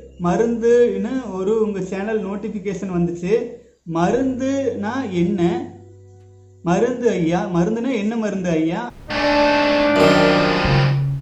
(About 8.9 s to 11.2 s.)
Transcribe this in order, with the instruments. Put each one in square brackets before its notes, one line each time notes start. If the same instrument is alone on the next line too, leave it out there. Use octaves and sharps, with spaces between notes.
[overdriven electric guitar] G#2 A3 [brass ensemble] D4
[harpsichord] F#2 D#3 [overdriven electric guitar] F3 G3
[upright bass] C#3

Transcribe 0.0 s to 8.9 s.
மருந்துன்னு ஒரு உங்கள் சேனல் நோட்டிஃபிகேஷன் வந்துச்சு. மருந்துனா என்ன? மருந்து ஐயா. மருந்துனா என்ன மருந்து ஐயா?